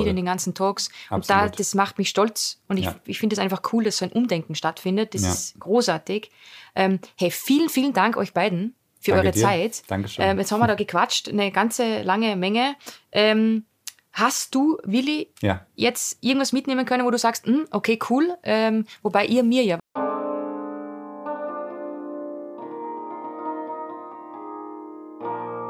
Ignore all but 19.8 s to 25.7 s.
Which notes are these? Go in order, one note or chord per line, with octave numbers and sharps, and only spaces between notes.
D3 G#3 C4 D4
D4
F4
F4
D#3 A#3
A#4
G#4
G4
F4
D#4
F4
D#4
D#4
F4
G4
G#4
A#2 F3 A#3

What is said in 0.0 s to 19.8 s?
wieder in den ganzen Talks. Absolut. Und da, das macht mich stolz. Und ich, ja. ich finde es einfach cool, dass so ein Umdenken stattfindet. Das ist großartig. Ähm, hey, vielen, vielen Dank euch beiden für Danke eure dir. Zeit. Dankeschön. Ähm, jetzt haben wir da gequatscht, eine ganze lange Menge. Ähm, Hast du, Willi, ja. jetzt irgendwas mitnehmen können, wo du sagst, hm, okay, cool, ähm, wobei ihr mir ja